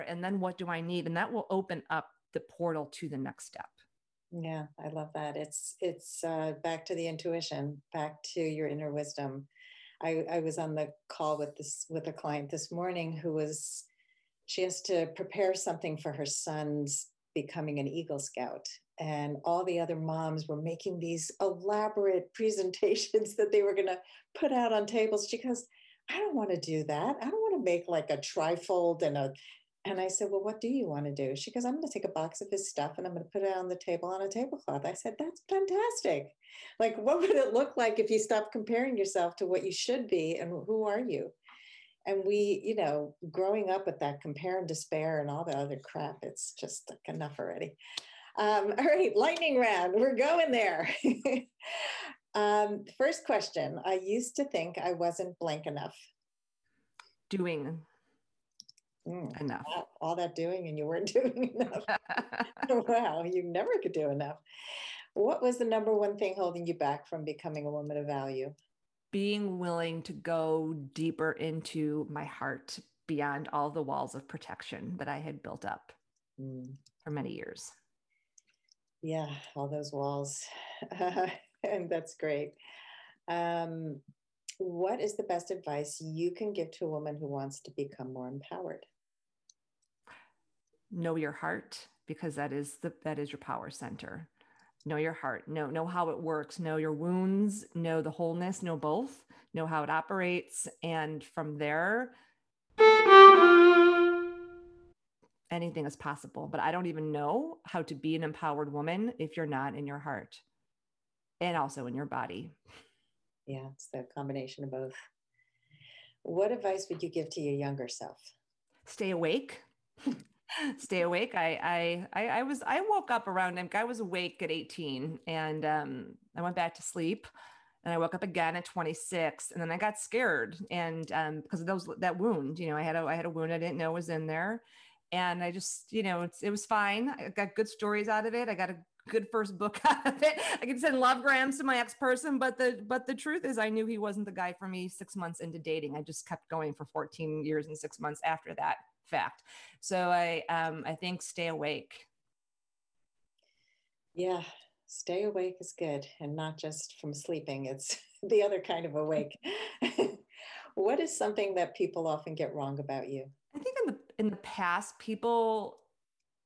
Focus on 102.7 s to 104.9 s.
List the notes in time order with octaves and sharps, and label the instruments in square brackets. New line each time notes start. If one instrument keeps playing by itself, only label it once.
[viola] A4
G4
F4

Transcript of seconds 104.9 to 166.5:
anything is possible. But i don't even know how to be an empowered woman if you're not in your heart and also in your body. Yeah, it's the combination of both. What advice would you give to your younger self? Stay awake. Stay awake. I, I, I, was, I woke up around, I was awake at 18 and um, I went back to sleep and I woke up again at 26 and then I got scared. And um, because of those, that wound, you know, I had a, I had a wound I didn't know was in there and I just, you know, it was fine. I got good stories out of it. I got a good first book out of it. I could send love grams to my ex person, but the but the truth is, I knew he wasn't the guy for me six months into dating. I just kept going for 14 years and six months after that fact. So I um, I think stay awake. Yeah, stay awake is good, and not just from sleeping. It's the other kind of awake. what is something that people often get wrong about you? I think in the in the past, people